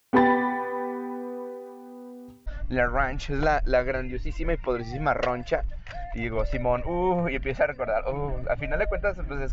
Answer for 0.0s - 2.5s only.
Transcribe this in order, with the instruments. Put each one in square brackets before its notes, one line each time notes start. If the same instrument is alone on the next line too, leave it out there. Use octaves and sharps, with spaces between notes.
[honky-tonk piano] B3 G4 G5 B5 A6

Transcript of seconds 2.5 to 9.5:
La Ranch es la, la grandiosísima y poderosísima roncha. Y digo, Simón, uh, y empieza a recordar, uh, a final de cuentas, pues es